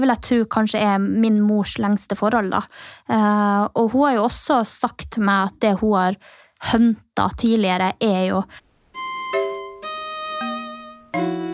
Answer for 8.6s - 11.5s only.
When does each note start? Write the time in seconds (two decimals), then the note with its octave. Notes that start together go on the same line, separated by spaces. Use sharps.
8.96 C6
9.33 G4 C#5 E5
9.83 D#5
10.41 A#3
11.14 F3 D#4 E4 F#4 F5